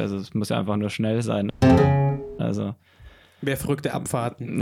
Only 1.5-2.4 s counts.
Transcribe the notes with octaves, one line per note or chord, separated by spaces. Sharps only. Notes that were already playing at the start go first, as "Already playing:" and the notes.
C3
F2
C#3